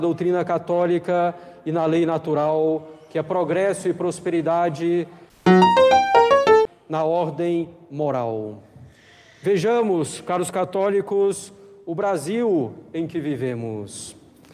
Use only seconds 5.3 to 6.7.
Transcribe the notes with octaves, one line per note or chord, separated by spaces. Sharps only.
F#3
A#5
C5
G5
A#4
C#5
A4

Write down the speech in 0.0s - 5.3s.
doutrina católica e na lei natural, que é progresso e prosperidade